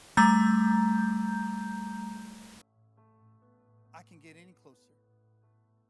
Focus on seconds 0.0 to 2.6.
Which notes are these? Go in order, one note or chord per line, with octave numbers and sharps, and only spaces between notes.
G3 A3 A#5 G6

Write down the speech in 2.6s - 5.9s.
I can get any closer.